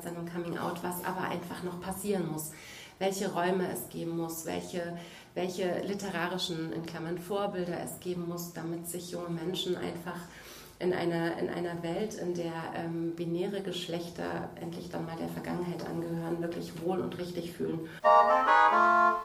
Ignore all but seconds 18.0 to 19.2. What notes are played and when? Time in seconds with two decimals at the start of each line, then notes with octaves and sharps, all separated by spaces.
18.04 G#3 A#3 A#5
18.29 C4 A4
18.47 D#4 G#4 B4 C#5
18.71 A3 F4